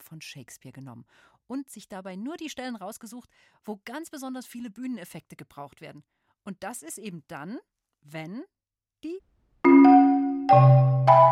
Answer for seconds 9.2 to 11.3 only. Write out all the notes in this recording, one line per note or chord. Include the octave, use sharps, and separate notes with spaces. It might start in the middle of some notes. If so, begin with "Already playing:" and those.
C#4 F4
F#5
C3 D5 G5
E5 G5 G#5 B5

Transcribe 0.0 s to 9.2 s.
von Shakespeare genommen und sich dabei nur die Stellen rausgesucht, wo ganz besonders viele Bühneneffekte gebraucht werden. Und das ist eben dann, wenn die